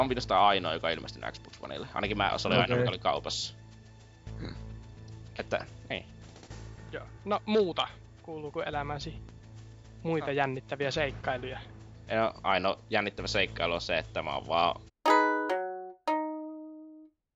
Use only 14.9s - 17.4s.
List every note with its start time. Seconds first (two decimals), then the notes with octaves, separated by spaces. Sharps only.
15.06 D#4 G#4 B4
15.49 F#3
16.08 D#4